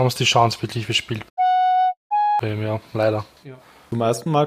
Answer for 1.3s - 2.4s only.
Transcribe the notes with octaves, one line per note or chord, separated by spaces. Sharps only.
F#5
G#5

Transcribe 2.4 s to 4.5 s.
bei ihm, ja, leider. Zum ersten Mal